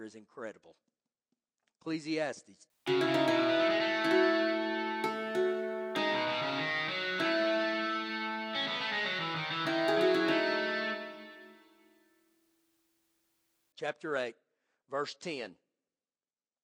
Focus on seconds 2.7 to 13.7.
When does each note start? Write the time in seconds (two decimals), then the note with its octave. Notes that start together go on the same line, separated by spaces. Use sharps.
2.87 C#3 F#4
3.01 E4
3.08 C#3
3.14 D#4
3.28 B2 E4
3.49 B3
3.59 A3
3.70 G#3
3.80 A3
4.04 E4
4.11 F#4
5.04 A4
5.35 F#4
5.96 G#3 D#4
6.12 B2
6.27 B2
6.42 C#3
6.58 D#3
6.89 F#3
7.19 A3 E4
8.55 C#4
8.68 B3
8.80 A3
8.92 G#3
9.05 F#3
9.20 E3
9.35 D#3
9.51 E3
9.66 D#3 E4
9.88 G#4
9.97 F#3 F#4
10.14 E4
10.28 A3 D#4